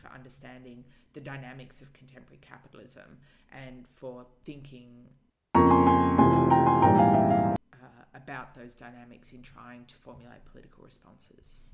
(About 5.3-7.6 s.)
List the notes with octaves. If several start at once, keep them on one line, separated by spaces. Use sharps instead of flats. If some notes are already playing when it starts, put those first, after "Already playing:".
F2 C#3 F3 A#3 A#5 C#6
G#5 C6
G#5 C6
F1 F2 C3 E3 G#5 C6
G5 A#5
G#5 C6
A#1 G#2 E3 G3 G5 A#5
F5 G#5
E5 G5
F5